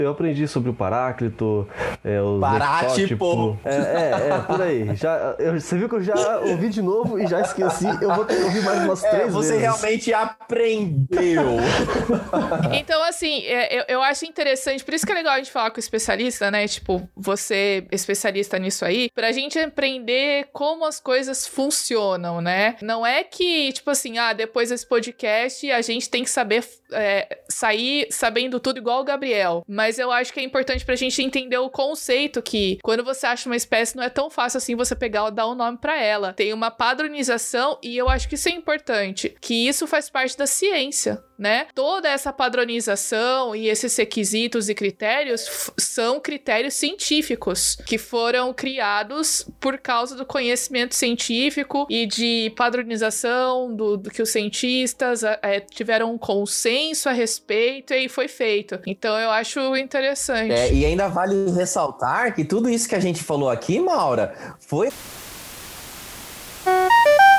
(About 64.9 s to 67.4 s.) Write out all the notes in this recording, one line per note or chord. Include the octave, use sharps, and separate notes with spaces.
F#4
A#5
D5
G5